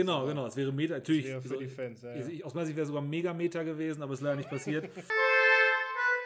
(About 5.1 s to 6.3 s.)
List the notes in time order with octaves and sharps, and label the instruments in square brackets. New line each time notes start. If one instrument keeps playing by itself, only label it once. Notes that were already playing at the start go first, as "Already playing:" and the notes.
Already playing: [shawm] A4
[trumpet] C5
[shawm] B4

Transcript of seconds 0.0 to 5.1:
Genau, genau. Es wäre Meta, natürlich. wäre für die Fans, ja, ja. Ich, aus meiner Sicht wäre sogar Mega-Meta gewesen, aber ist leider nicht passiert.